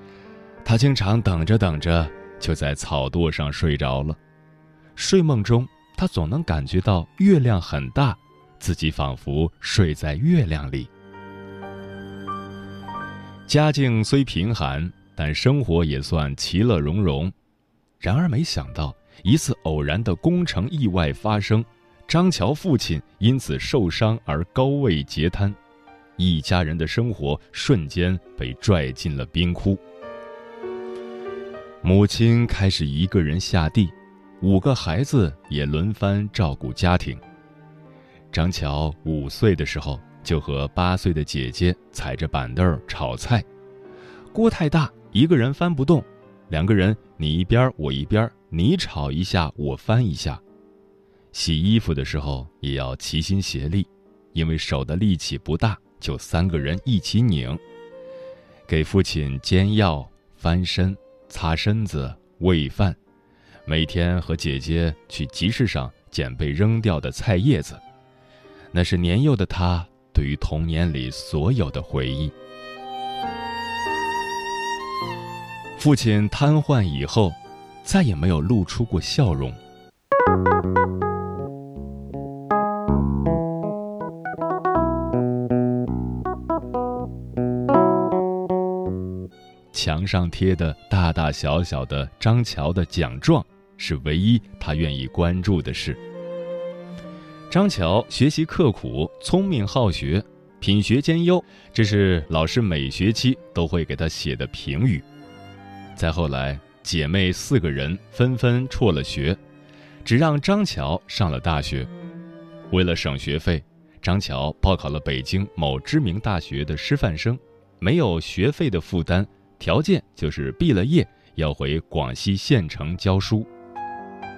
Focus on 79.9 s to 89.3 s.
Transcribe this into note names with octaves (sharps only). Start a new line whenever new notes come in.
C#5
B4
F#2 G#4
B4
G#4
F#2
B4
C#3 G#4
C#3
C#2
C#3
G#3 G#4
C#2
E3
G#3
E3 B4
F#5
E3 E4
F#4
F#4
B1 E4
B2
B2
B1
B1 F#4
E4
B2
B3
B1
B2
C#4
F#3 E4
F#3
F#3
F#2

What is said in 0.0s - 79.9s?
他经常等着等着，就在草垛上睡着了，睡梦中。他总能感觉到月亮很大，自己仿佛睡在月亮里。家境虽贫寒，但生活也算其乐融融。然而，没想到一次偶然的工程意外发生，张乔父亲因此受伤而高位截瘫，一家人的生活瞬间被拽进了冰窟。母亲开始一个人下地。五个孩子也轮番照顾家庭。张乔五岁的时候，就和八岁的姐姐踩着板凳炒菜，锅太大，一个人翻不动，两个人你一边我一边，你炒一下我翻一下。洗衣服的时候也要齐心协力，因为手的力气不大，就三个人一起拧。给父亲煎药、翻身、擦身子、喂饭。每天和姐姐去集市上捡被扔掉的菜叶子，那是年幼的他对于童年里所有的回忆。父亲瘫痪以后，再也没有露出过笑容。